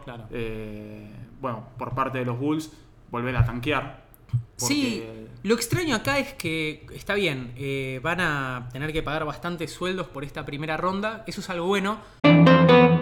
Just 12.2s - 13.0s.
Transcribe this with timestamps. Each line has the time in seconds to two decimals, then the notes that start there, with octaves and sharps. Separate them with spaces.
12.24 F2 E3 D4 D5
12.46 C4 C5
12.69 B3 B4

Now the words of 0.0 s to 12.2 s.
Claro. Eh, bueno, por parte de los Bulls, volver a tanquear. porque- Sí, lo extraño acá es que está bien, eh, van a tener que pagar bastantes sueldos por esta primera ronda, eso es algo bueno.